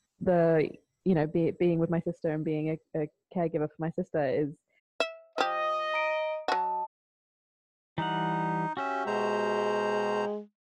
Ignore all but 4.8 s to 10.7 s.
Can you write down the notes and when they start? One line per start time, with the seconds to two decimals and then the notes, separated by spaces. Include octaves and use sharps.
5.00 E5
5.38 F3 G4 D#5
5.94 A#5 D7
6.48 F#3 F#4 D#5 A5
7.98 E3 G3 D#4 F#5
8.77 C#4 F#4 G4 E5
9.07 B2 G#3 C5 A#5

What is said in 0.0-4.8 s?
the you know be, being with my sister and being a, a caregiver for my sister is